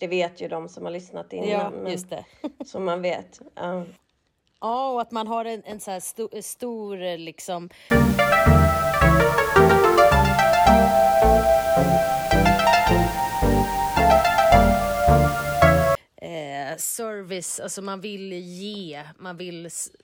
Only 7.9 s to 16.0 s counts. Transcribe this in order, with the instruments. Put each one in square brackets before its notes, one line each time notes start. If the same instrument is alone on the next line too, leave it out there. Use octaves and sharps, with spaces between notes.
[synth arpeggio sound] D2 C#3 G3 A#3 A#4 D5
D5 F5
E5 G5
E2 D3 G3 A#3
D5
C#2 C#3 E3 C#5 E5
A#4 D5
A4 C#5
F2 E3 A3 G4 A#4
G4 A#4
F4 A4
D5 F5
C#2 C#3 G3 F5 A5
F5 A5
E5 G5
F5 A5
C#2 C#3 G3 A#3 E5 G5
A#1 A#2 A3
D2 C#3 F3
A1 G2 E3 G3 E5 G5
F5 A5
E5 G5
A#5
F5 A5
A1 A2 F3 G5 A#5
G1 G2 D3 G3 A#3
C#2 C#3 F3 A3 F5 A5
E5 G5
F5 A5
E5 G5
G1 F2 C#3 G3 A#3 D5 F5
D2 D3 F3 A#3
E2 C#3 E3 C#5 E5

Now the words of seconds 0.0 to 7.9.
Det vet ju de som har lyssnat innan. Ja, men, just det. Så man vet. Ja. Ja, och att man har en, en så här stor, stor eh, liksom,